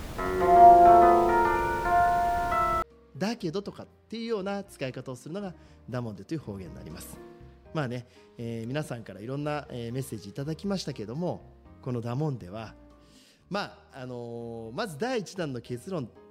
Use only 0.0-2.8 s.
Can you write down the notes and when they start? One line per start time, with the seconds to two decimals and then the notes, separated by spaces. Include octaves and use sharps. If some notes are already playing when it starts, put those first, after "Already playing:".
0.18 F#2
0.40 F3
0.56 A#3
0.85 A3
1.02 B3
1.29 A#4
1.45 D4
1.85 F4
2.51 E5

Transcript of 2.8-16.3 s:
「だけど」とかっていうような使い方をするのがダモンデという方言になります。まあね、えー皆さんからいろんな、えーメッセージいただきましたけどもこのダモンデはまああのーまず第一弾の結論